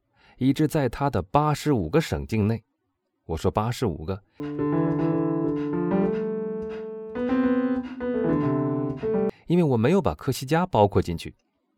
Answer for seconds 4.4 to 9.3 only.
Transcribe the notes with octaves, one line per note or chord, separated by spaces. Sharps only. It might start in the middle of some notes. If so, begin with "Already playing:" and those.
Already playing: D3
D3
E3
D3
E3
D3
D3
F3
G3
A3
B3
C4
B3
B3
A3
E3
D3
C3
A3
G3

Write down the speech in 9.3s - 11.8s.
因为我没有把科西嘉包括进去。